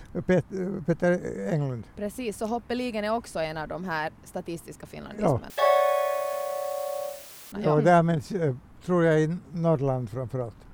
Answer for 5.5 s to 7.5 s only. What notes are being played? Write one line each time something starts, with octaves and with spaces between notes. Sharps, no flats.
C#5 D5 E5 F#5 G#5 C#6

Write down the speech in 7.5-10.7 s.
Ja, ja. det används, tror jag, i Norrland framförallt.